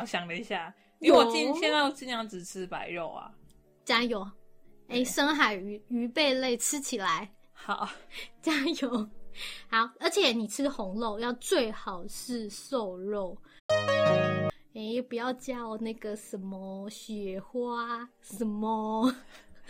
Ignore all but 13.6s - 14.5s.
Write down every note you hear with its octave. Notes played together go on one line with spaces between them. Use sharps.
G#2 D#5
C#5
D#3 F#3 D#5
C#5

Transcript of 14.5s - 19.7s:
哎，不要叫那个什么雪花什么